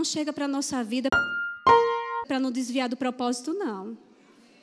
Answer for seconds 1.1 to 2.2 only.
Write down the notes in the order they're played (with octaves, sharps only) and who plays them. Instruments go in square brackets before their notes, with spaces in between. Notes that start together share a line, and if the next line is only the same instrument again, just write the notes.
[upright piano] F6
A#4 C6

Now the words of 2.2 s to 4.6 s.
para não desviar do propósito, não.